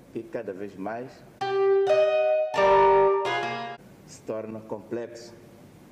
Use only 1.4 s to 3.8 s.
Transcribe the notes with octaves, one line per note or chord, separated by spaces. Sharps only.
G4
D#5 F#5
G3 A#4 A5
F4 G#4 A#4 B4
A#3